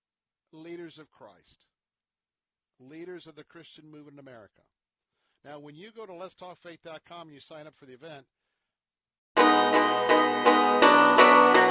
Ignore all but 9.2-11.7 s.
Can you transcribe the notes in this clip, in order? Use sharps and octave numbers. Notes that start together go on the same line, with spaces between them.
B2 G#3 B3 D#4
B2 G#3 B3 D#4
B2 G#3 B3 D#4
B2 G#3 B3 D#4
B2 F#3 B3 D4
B2 F#3 B3 D4
B2 F#3